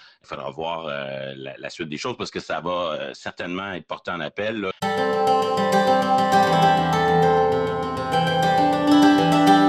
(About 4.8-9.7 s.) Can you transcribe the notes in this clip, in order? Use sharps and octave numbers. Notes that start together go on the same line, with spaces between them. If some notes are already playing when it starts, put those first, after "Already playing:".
G3 A4
C4
C4
C4
C4
G3
G3 G4
C4
C4
G3
G3 G4
E2 G4
E4
G3 G4
E2
G3 A4
E2
C3 C5
C4
C3
C3
C4
C3
E3 G5
E3 G5
G3 G4
D4
D4
D4 E4
D4 G4
E3
D4 E5
G3 G4